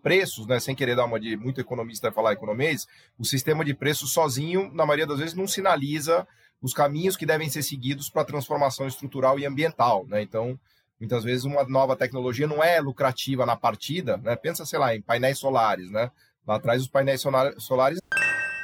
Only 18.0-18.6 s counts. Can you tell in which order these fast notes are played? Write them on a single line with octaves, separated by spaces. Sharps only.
G6 E7 A#6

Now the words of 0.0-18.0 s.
preços, né, sem querer dar uma de muito economista falar economês, o sistema de preços sozinho, na maioria das vezes, não sinaliza os caminhos que devem ser seguidos para a transformação estrutural e ambiental. Né? Então, muitas vezes, uma nova tecnologia não é lucrativa na partida, né? pensa, sei lá, em painéis solares. Né? Lá atrás, os painéis solares